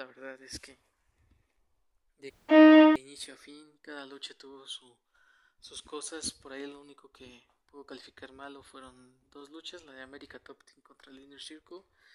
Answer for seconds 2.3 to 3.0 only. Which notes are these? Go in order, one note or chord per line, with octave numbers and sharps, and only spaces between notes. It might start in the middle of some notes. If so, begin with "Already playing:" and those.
D#4